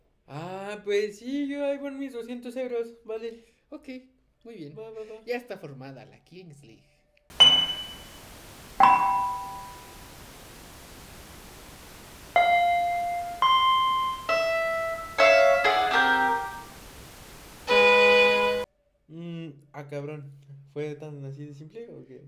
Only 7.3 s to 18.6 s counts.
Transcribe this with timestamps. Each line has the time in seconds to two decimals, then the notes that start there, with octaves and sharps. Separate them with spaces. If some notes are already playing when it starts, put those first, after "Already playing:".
7.40 F#7
8.80 G5 B5
12.36 F5
13.42 C6
14.29 E5
15.18 C#5 E5 F5
15.64 E4 G#4 D5 F#5
15.91 C4 G4 A#4 G6
17.67 G#3 B4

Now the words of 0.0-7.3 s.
Ah, pues sí, yo ahí mis 200 euros, vale. Ok, muy bien. Ya está formada la Kings League.